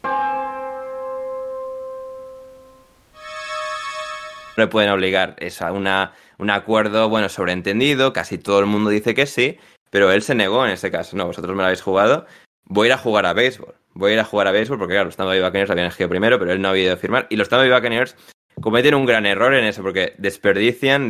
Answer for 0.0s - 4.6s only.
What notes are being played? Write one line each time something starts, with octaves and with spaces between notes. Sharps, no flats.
C4 C5 G#5 D6
D#5 C#6 E6 G#6 A6